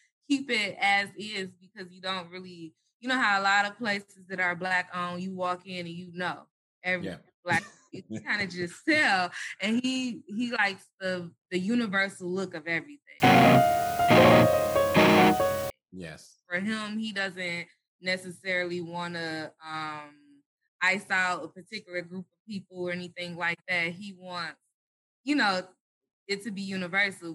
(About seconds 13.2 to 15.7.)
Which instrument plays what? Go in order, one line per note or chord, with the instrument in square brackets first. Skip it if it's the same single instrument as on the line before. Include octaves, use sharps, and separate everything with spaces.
[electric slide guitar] C3 F#3 A#3 C#4 [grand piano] F#5
[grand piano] F5
D#5
F5
F5
[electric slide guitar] A#2 F3 A#3 D#4 F#4 [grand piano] D#5
[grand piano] C5
C#5
D#5
D#5
C#5
[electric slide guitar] F3 G#3 D#4 F#4 A#4 [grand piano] D#5
[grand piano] F#5
C#5